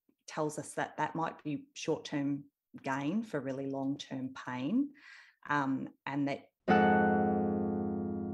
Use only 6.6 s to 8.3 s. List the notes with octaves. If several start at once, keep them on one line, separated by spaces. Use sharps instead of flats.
F2 G#2 G#3 A4 F#5 F#6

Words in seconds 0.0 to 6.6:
tells us that that might be short-term gain for really long-term pain, um, and that